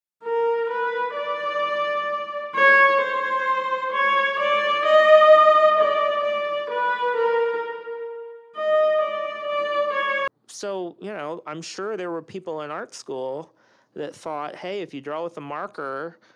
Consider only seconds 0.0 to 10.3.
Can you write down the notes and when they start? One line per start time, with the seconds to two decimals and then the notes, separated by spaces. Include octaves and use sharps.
0.24 A#4
0.70 B4
1.16 D5
2.55 C#5
3.01 C5
3.93 C#5
4.40 D5
4.86 D#5
5.79 D5
6.24 D5
6.70 B4
7.16 A#4
8.56 D#5
9.02 D5
9.47 D5
9.94 C#5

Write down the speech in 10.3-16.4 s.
so, you know, I'm sure there were people in art school that thought, hey, if you draw with a marker,